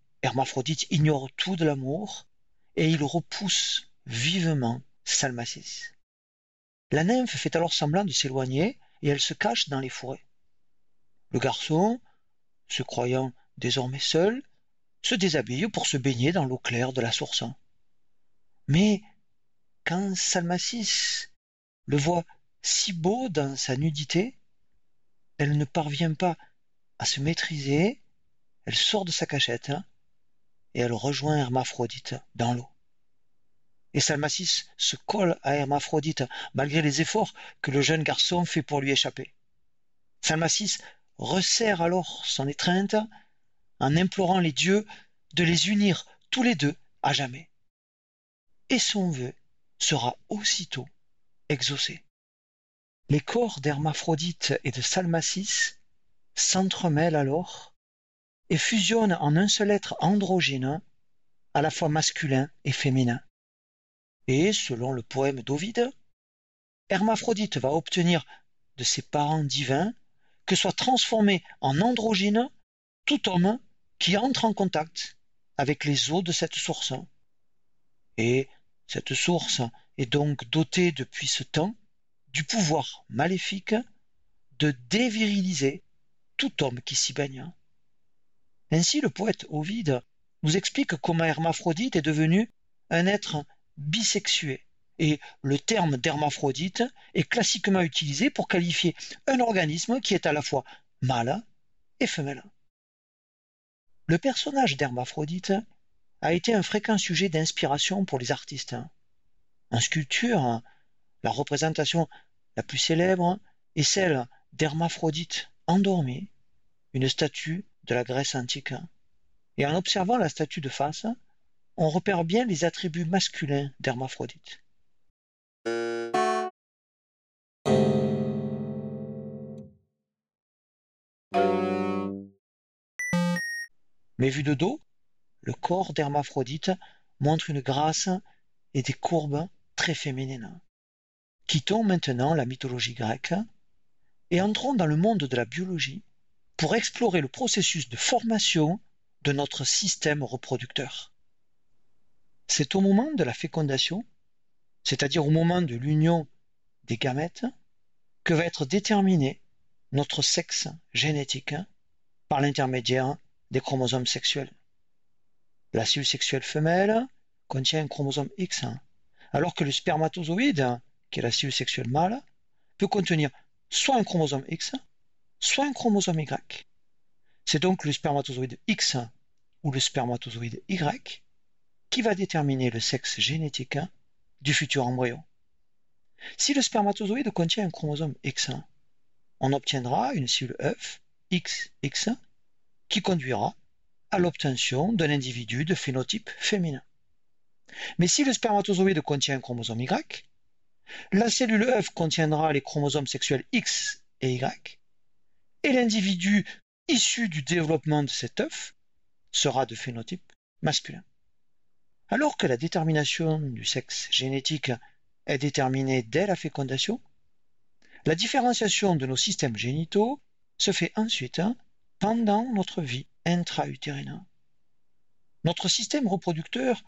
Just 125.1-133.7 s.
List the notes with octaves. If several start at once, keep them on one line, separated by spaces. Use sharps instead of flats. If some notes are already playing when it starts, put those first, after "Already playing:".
A#2
A3 F#4
D2 G#2 C3
G2 F#3 G4 B4 F5
B6
F3
A#6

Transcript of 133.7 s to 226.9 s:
Mais vu de dos, le corps d'Hermaphrodite montre une grâce et des courbes très féminines. Quittons maintenant la mythologie grecque et entrons dans le monde de la biologie pour explorer le processus de formation de notre système reproducteur. C'est au moment de la fécondation, c'est-à-dire au moment de l'union des gamètes, que va être déterminé notre sexe génétique par l'intermédiaire des chromosomes sexuels. La cellule sexuelle femelle contient un chromosome X, alors que le spermatozoïde qui est la cellule sexuelle mâle, peut contenir soit un chromosome X, soit un chromosome Y. C'est donc le spermatozoïde X ou le spermatozoïde Y qui va déterminer le sexe génétique du futur embryon. Si le spermatozoïde contient un chromosome X, on obtiendra une cellule œuf XX qui conduira à l'obtention d'un individu de phénotype féminin. Mais si le spermatozoïde contient un chromosome Y, la cellule œuf contiendra les chromosomes sexuels X et Y, et l'individu issu du développement de cet œuf sera de phénotype masculin. Alors que la détermination du sexe génétique est déterminée dès la fécondation, la différenciation de nos systèmes génitaux se fait ensuite pendant notre vie intra-utérine. Notre système reproducteur